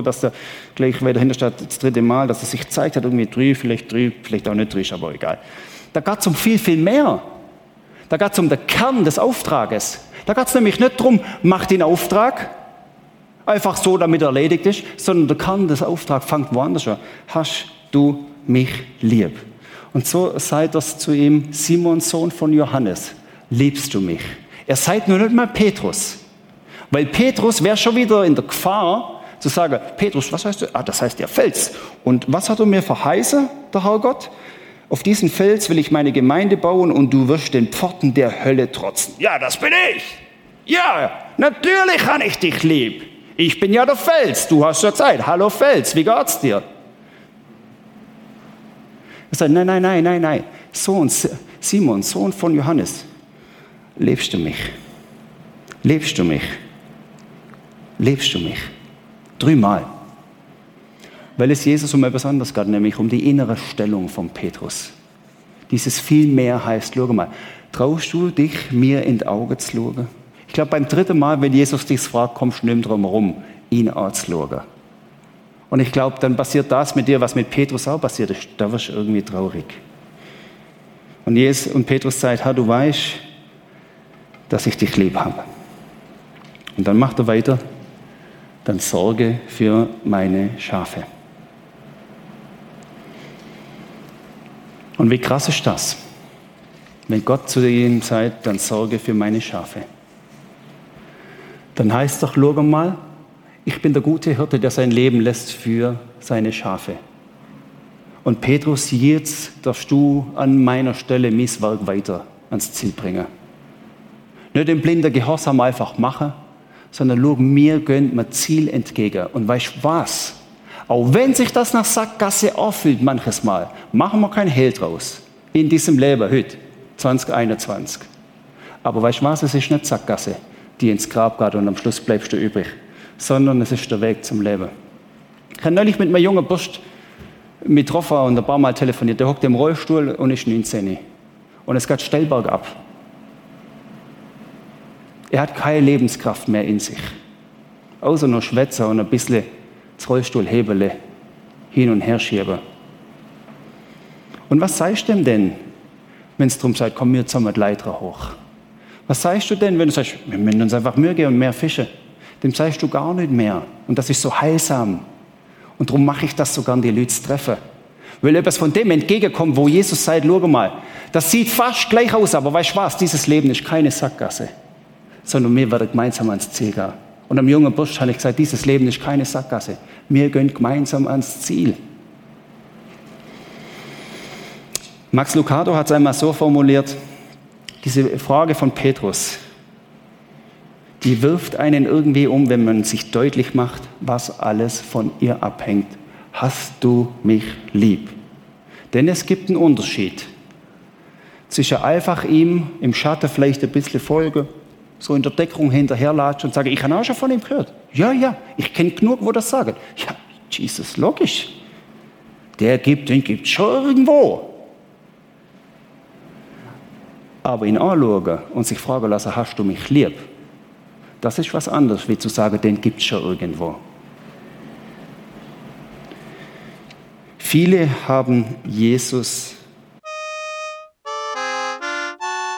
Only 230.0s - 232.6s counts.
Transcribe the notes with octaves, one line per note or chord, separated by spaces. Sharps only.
D#5
A4 D5
C4 G#4
D4 F4
F#4 A5